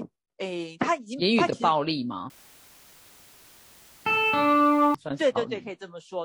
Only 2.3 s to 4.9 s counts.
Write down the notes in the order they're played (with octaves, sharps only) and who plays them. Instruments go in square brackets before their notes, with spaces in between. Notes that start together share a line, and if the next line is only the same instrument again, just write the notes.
[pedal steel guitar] A4
D4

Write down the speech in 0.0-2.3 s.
诶，他已经言语的暴力吗？